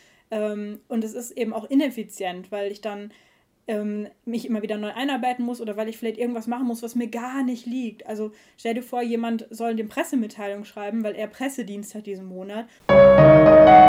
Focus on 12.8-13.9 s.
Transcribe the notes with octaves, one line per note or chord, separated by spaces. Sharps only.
C2 C#5
D#3 D#5
G#3 D#5
F#5